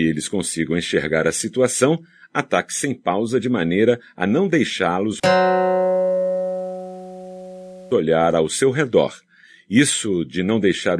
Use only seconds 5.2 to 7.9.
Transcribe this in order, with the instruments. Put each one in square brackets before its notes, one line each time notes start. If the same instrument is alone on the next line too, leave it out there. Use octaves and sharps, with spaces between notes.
[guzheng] F#3 C5